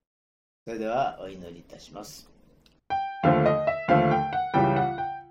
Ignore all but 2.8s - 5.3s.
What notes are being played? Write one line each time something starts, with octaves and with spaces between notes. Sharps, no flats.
G5
D#2 D3 F3 A3 F5
D#5
E5
D#2 D3 F3 A3 F5
G5
F#5
C#2 C#3 E3 G3 G5
F#5
G5